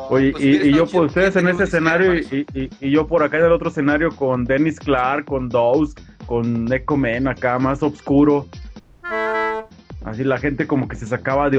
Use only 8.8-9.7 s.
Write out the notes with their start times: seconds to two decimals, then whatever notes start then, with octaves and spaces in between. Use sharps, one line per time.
9.04 F4
9.10 A3 E4
9.27 F4
9.34 E4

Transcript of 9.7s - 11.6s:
Así la gente como que se sacaba de